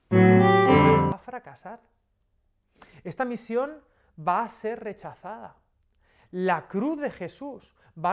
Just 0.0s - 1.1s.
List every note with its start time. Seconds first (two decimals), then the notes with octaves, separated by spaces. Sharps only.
0.11 A2 F#3 B3
0.39 G4
0.67 F2 D3 G3 C4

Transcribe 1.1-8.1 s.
a fracasar. Esta misión va a ser rechazada. La cruz de Jesús va